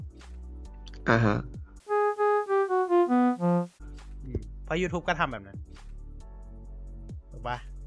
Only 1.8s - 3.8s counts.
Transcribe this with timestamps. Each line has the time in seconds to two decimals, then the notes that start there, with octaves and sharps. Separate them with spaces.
1.89 G#4
2.19 G#4
2.49 G4
2.69 F#4
2.89 F4
3.09 B3
3.39 F3